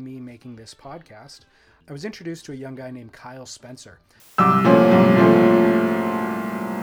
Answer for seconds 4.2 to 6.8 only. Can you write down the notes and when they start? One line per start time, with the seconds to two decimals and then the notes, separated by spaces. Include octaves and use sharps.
4.38 C2 D6 E6
4.64 A#2 F3 A3 C#4
4.91 C2
5.16 A#2 F3 A3 C#4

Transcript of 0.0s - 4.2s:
me making this podcast, I was introduced to a young guy named Kyle Spencer,